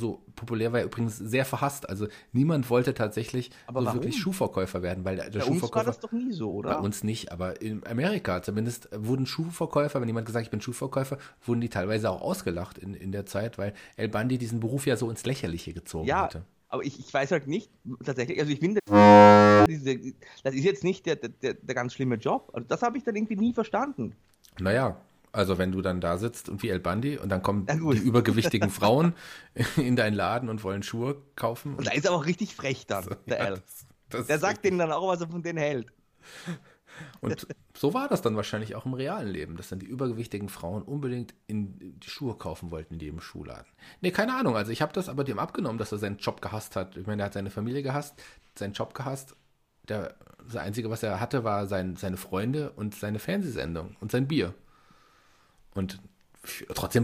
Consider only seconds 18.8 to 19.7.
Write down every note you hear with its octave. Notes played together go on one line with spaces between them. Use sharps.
G#2